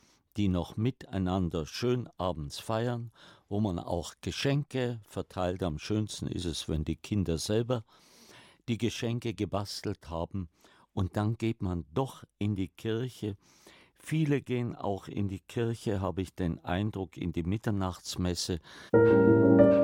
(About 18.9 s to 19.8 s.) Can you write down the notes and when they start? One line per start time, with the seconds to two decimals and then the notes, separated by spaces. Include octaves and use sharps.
18.93 A2 A#4
19.10 G3 C#4
19.26 A2
19.43 G3 C#4
19.59 D5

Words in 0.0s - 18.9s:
die noch miteinander schön abends feiern, wo man auch Geschenke verteilt. Am schönsten ist es, wenn die Kinder selber die Geschenke gebastelt haben und dann geht man doch in die Kirche. Viele gehen auch in die Kirche, habe ich den Eindruck, in die Mitternachtsmesse,